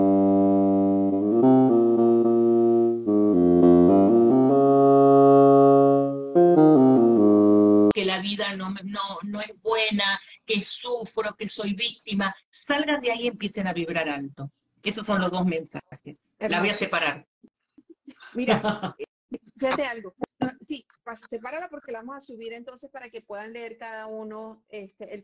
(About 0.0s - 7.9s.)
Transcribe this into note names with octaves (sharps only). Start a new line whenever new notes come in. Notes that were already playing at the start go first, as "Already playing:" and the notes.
Already playing: G2
G2
G#2
A#2
C3
A#2
A#2
A#2
G#2
F2
F2
G2
A#2
C3
C#3
F3
D#3
C3
A#2
G#2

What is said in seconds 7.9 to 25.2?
que la vida no, no, no es buena, que sufro, que soy víctima. Salgan de ahí y empiecen a vibrar alto. Esos son los dos mensajes. La voy a separar. Mira, fíjate algo. Sí, sepárala porque la vamos a subir entonces para que puedan leer cada uno este, el